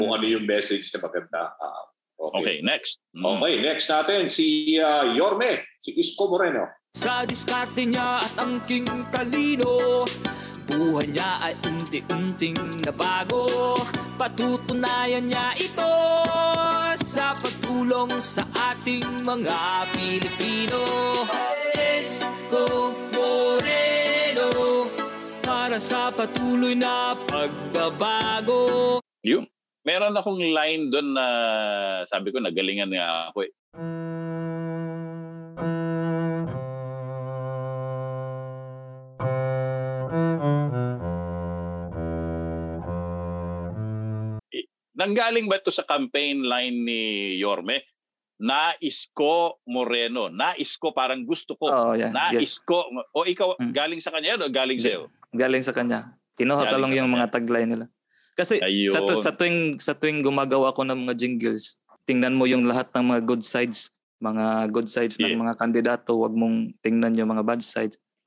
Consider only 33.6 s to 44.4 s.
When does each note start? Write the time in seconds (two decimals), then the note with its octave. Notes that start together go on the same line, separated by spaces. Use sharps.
33.76 E3
35.57 E3
36.48 C3
39.19 C3
40.10 E3
40.41 D3
40.71 B2
41.01 F2
41.92 E2
42.82 F2
43.73 A2